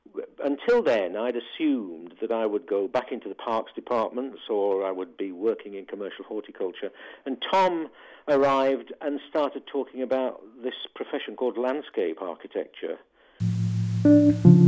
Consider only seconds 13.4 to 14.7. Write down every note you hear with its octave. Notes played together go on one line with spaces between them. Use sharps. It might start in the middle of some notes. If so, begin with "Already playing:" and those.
Already playing: A2 F3
D4
C#3 F3